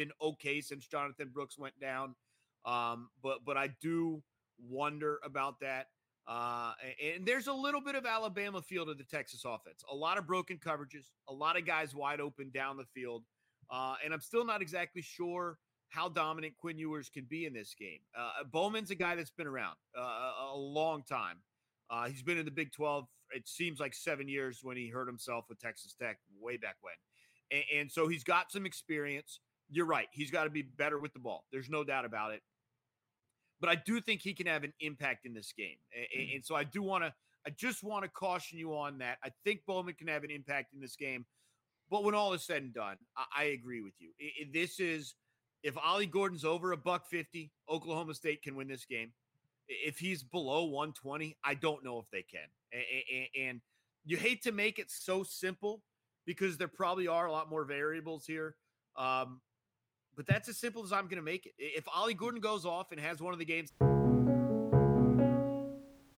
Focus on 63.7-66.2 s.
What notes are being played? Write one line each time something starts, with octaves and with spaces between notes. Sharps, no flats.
C#2
B2
C#4
A3
C#2
B2
C#4